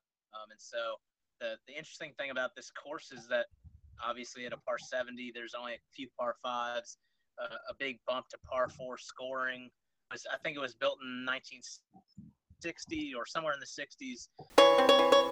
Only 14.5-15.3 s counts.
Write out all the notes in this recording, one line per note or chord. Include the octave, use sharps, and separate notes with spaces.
E3 C#5
C4
C#5
E3
C#5